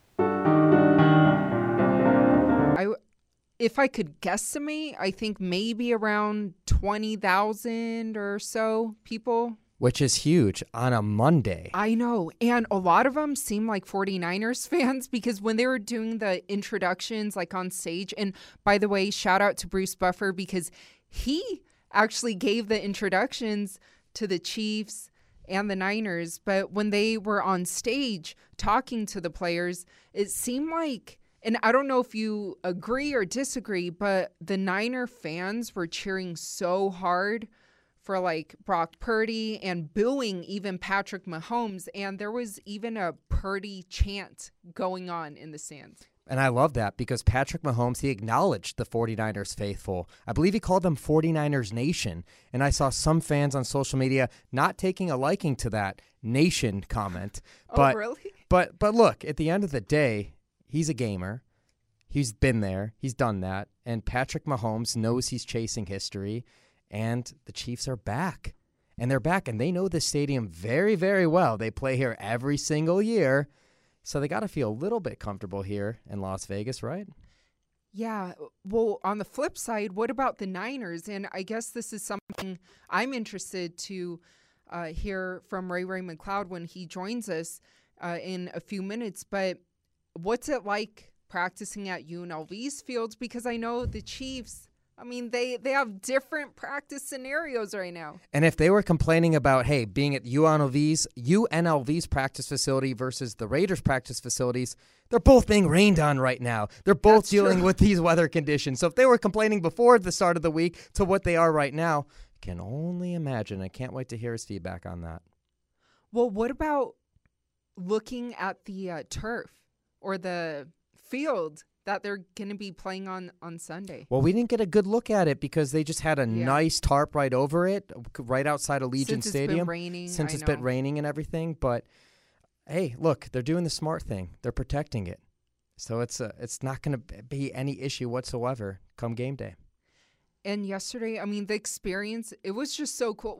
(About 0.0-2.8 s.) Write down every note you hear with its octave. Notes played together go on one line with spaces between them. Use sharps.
G2 F#4 A4
D#3 D#4 G4
G2 D4 F#4
D#3
C2
A#2
C2 C4
C4
A#2 A#3 D4
D4
D#2 C4 D#4
C4
A#3 D4
D3